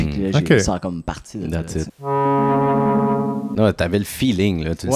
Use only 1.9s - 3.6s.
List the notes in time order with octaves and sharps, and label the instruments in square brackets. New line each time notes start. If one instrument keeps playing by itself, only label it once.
[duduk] C#3
[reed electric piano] C#4
A3
C4
A3
G#3
A3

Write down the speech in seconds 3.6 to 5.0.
Non, t'avais le feeling, là, tu Ouais.